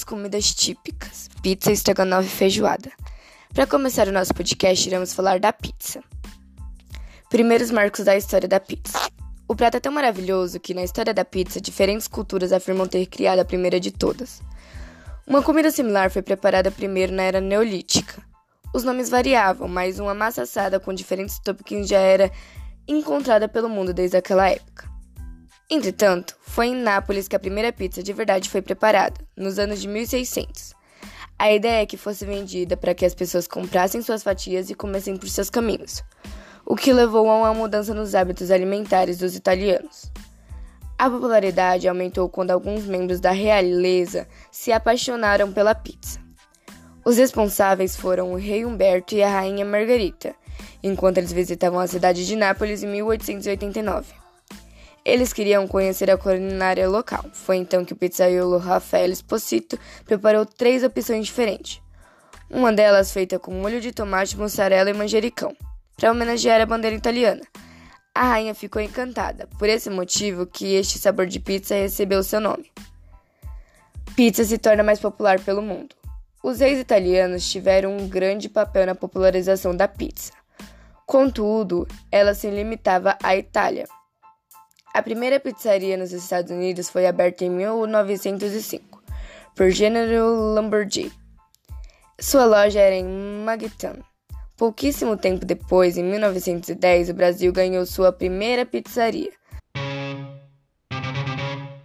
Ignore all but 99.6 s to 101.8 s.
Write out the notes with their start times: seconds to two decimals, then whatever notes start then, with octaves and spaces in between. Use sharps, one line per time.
99.76 C#3
100.92 C3
101.03 C3
101.15 C#3
101.26 C3
101.38 C#3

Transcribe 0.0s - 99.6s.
comidas típicas: pizza, estrogonofe e feijoada. Para começar o nosso podcast, iremos falar da pizza. Primeiros marcos da história da pizza. O prato é tão maravilhoso que, na história da pizza, diferentes culturas afirmam ter criado a primeira de todas. Uma comida similar foi preparada primeiro na era neolítica. Os nomes variavam, mas uma massa assada com diferentes toppings já era encontrada pelo mundo desde aquela época. Entretanto, foi em Nápoles que a primeira pizza de verdade foi preparada, nos anos de 1600. A ideia é que fosse vendida para que as pessoas comprassem suas fatias e comessem por seus caminhos, o que levou a uma mudança nos hábitos alimentares dos italianos. A popularidade aumentou quando alguns membros da realeza se apaixonaram pela pizza. Os responsáveis foram o rei Humberto e a rainha Margarita, enquanto eles visitavam a cidade de Nápoles em 1889. Eles queriam conhecer a culinária local. Foi então que o pizzaiolo Rafael Esposito preparou três opções diferentes. Uma delas feita com molho de tomate, mussarela e manjericão, para homenagear a bandeira italiana. A rainha ficou encantada, por esse motivo que este sabor de pizza recebeu seu nome. Pizza se torna mais popular pelo mundo. Os reis italianos tiveram um grande papel na popularização da pizza. Contudo, ela se limitava à Itália. A primeira pizzaria nos Estados Unidos foi aberta em 1905 por General Lamborghini. Sua loja era em Magtown. Pouquíssimo tempo depois, em 1910, o Brasil ganhou sua primeira pizzaria,